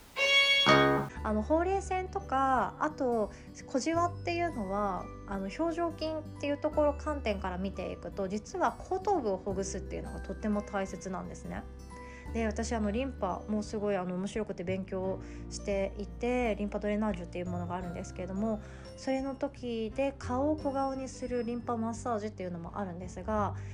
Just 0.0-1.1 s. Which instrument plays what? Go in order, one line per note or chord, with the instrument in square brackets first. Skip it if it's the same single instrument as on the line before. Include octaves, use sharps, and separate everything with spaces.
[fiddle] C#5 C#6
[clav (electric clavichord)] C#2 D#5